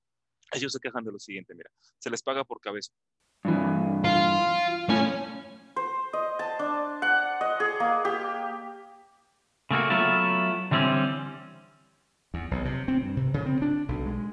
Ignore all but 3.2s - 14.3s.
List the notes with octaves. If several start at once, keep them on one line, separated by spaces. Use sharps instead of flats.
G2 E3
F4
A2 C#4
C5
D#5
A5
D4
F#5
D#5
G#4
A#3
G4
C#3 A3 A#3 F#4
F#3 A3 B3 E4 F4
D3 E3 G3 C4 C#4
E2
B1
C3
C4
G2
C3
C#3
C4
D4
B1
G#3